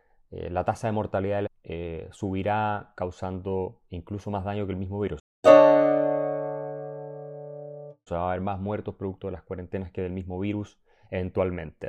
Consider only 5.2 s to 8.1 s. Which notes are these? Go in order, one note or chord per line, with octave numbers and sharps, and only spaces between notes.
D3 D4 C#5 D#5 F#5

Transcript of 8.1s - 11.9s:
O sea, va a haber más muertos producto de las cuarentenas que del mismo virus eventualmente.